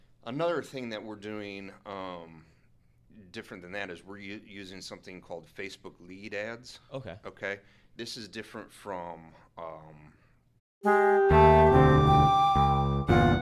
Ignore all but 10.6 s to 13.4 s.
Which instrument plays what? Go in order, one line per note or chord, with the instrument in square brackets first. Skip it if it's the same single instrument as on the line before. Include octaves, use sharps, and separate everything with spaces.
[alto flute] G#3 [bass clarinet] G4
[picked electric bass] D#2 [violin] A3 [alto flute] E5
[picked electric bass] E1 D2 D3 [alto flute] C4 [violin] D6
[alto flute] G5
[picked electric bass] C#2
[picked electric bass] G1 E2 A#2 [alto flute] F4 [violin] F#5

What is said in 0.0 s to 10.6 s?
another thing that we're doing um, different than that is we're u- using something called Facebook lead ads. Okay. Okay. This is different from um,